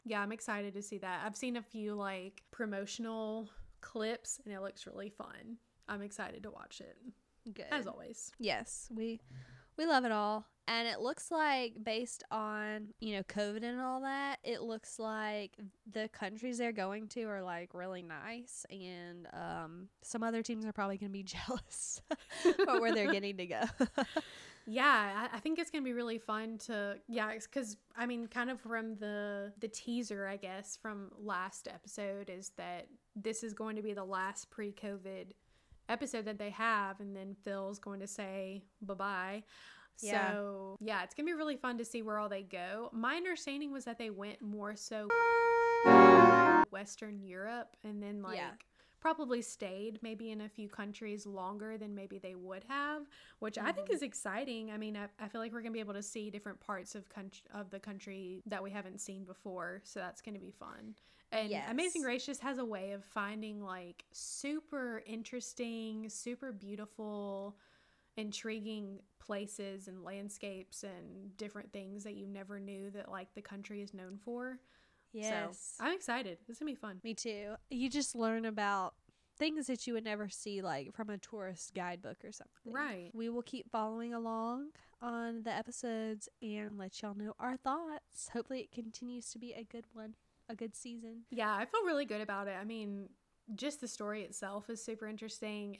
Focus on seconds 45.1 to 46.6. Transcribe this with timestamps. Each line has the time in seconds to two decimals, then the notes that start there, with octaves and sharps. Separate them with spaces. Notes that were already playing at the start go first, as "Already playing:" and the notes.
Already playing: A#4
45.85 A#2 G3 A#3 C#4 F#4
46.15 F4
46.45 D#4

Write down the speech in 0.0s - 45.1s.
Yeah, I'm excited to see that. I've seen a few like promotional clips and it looks really fun. I'm excited to watch it. Good. As always. Yes, we we love it all. And it looks like based on, you know, COVID and all that, it looks like the countries they're going to are like really nice and um some other teams are probably going to be jealous about where they're getting to go. Yeah, I, think it's gonna be really fun to yeah, because I mean, kind of from the the teaser, I guess, from last episode is that this is going to be the last pre-COVID episode that they have, and then Phil's going to say bye bye. Yeah. So yeah, it's gonna be really fun to see where all they go. My understanding was that they went more so